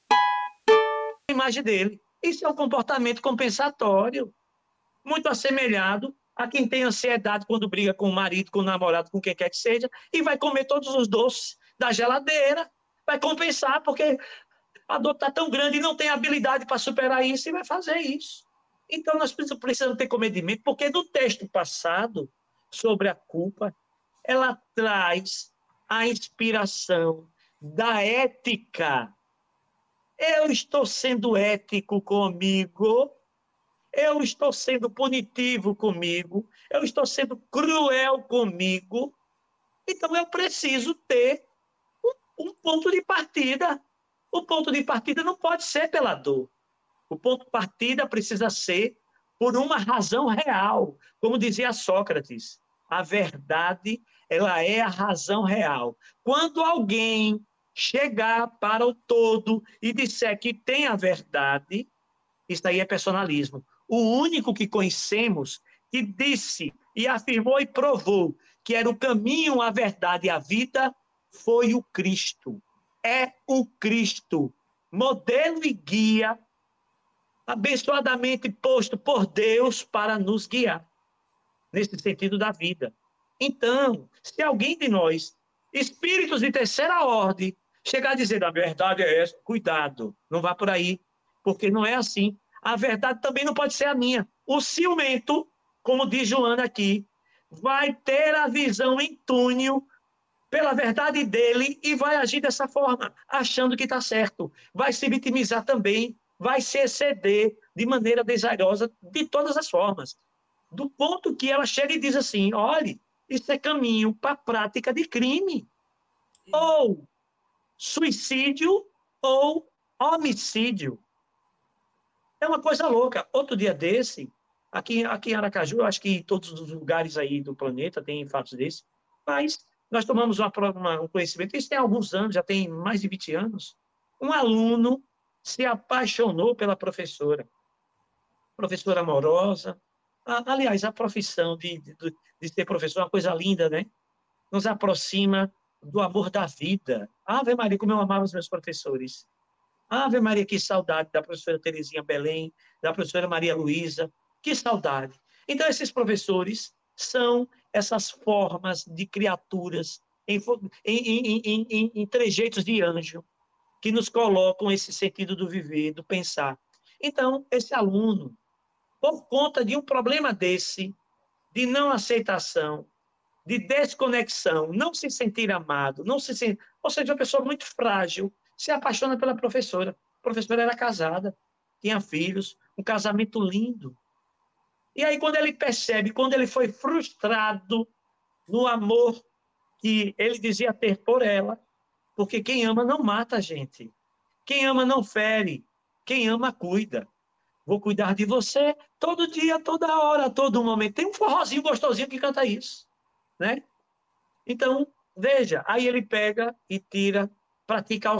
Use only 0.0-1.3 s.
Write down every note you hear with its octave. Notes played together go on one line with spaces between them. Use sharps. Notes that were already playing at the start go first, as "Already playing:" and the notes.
G#5 B5
A4 D5 D6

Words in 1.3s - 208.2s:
imagem dele. Isso é um comportamento compensatório, muito assemelhado a quem tem ansiedade quando briga com o marido, com o namorado, com quem quer que seja, e vai comer todos os doces da geladeira vai compensar, porque a dor está tão grande e não tem habilidade para superar isso e vai fazer isso. Então nós precisamos ter comedimento, porque no texto passado, sobre a culpa, ela traz a inspiração da ética. Eu estou sendo ético comigo, eu estou sendo punitivo comigo, eu estou sendo cruel comigo, então eu preciso ter um ponto de partida. O ponto de partida não pode ser pela dor. O ponto de partida precisa ser por uma razão real. Como dizia Sócrates, a verdade, ela é a razão real. Quando alguém chegar para o todo e disser que tem a verdade, isso aí é personalismo. O único que conhecemos que disse e afirmou e provou que era o caminho, a verdade e a vida foi o Cristo. É o Cristo, modelo e guia, abençoadamente posto por Deus para nos guiar, nesse sentido da vida. Então, se alguém de nós, espíritos de terceira ordem, chegar a dizer a verdade é essa, cuidado, não vá por aí, porque não é assim. A verdade também não pode ser a minha. O ciumento, como diz Joana aqui, vai ter a visão em túnel pela verdade dele e vai agir dessa forma, achando que está certo. Vai se vitimizar também, vai se exceder de maneira desairosa de todas as formas. Do ponto que ela chega e diz assim: olhe, isso é caminho para a prática de crime. Ou suicídio ou homicídio. É uma coisa louca. Outro dia desse, aqui, aqui em Aracaju, acho que em todos os lugares aí do planeta tem fatos desses, mas nós tomamos uma, uma, um conhecimento, isso tem alguns anos, já tem mais de 20 anos, um aluno se apaixonou pela professora. Professora amorosa. aliás, a profissão de, de, de ser professor é uma coisa linda, né? Nos aproxima do amor da vida. Ave Maria, como eu amava os meus professores. Ave Maria, que saudade da professora Terezinha Belém, da professora Maria Luísa, que saudade. Então, esses professores são essas formas de criaturas em, em, em, em, trejeitos de anjo, que nos colocam esse sentido do viver, do pensar. Então, esse aluno, por conta de um problema desse, de não aceitação, de desconexão, não se sentir amado, não se sentir, ou seja, uma pessoa muito frágil, se apaixona pela professora. A professora era casada, tinha filhos, um casamento lindo. E aí, quando ele percebe, quando ele foi frustrado no amor que ele dizia ter por ela, porque quem ama não mata a gente. Quem ama não fere. Quem ama cuida. Vou cuidar de você todo dia, toda hora, todo momento. Tem um forrozinho gostosinho que canta isso, né? Então, veja, aí ele pega e tira pratica a